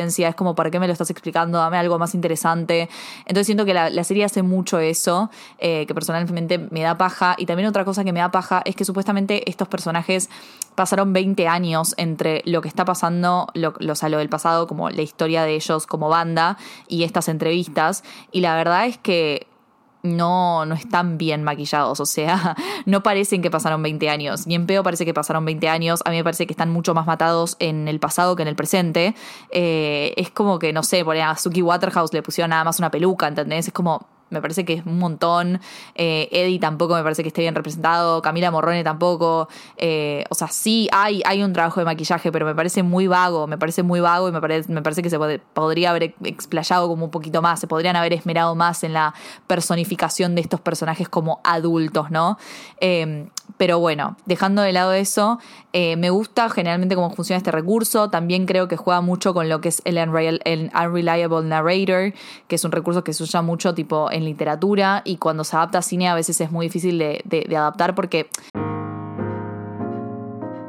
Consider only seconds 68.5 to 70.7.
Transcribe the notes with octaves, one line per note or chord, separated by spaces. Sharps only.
G#2 D#3 A#3
G#2 F3 A#3
A#2 G#3 C#4 F4
F3 C4 D#4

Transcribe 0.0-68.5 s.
es como, ¿para qué me lo estás explicando? dame algo más interesante. Entonces siento que la, serie hace mucho eso, eh, que personalmente me da paja. Y también otra cosa que me da paja es que supuestamente estos personajes pasaron 20 años entre lo que está pasando, lo, lo, lo del pasado, como la historia de ellos como banda y estas entrevistas. Y la verdad es que no, no están bien maquillados, o sea, no parecen que pasaron 20 años, ni en peor parece que pasaron 20 años, a mí me parece que están mucho más matados en el pasado que en el presente, eh, es como que, no sé, por a Suki Waterhouse le pusieron nada más una peluca, ¿entendés? Es como, me parece que es un montón. Eh, Eddie tampoco me parece que esté bien representado. Camila Morrone tampoco. Eh, o sea, sí hay, hay un trabajo de maquillaje, pero me parece muy vago. Me parece muy vago y me parece, me parece que se podría haber explayado como un poquito más. Se podrían haber esmerado más en la personificación de estos personajes como adultos, ¿no? Eh, pero bueno, dejando de lado eso, eh, me gusta generalmente cómo funciona este recurso. También creo que juega mucho con lo que es el, unreliable narrator, que es un recurso que se usa mucho tipo en literatura y cuando se adapta a cine a veces es muy difícil de, adaptar porque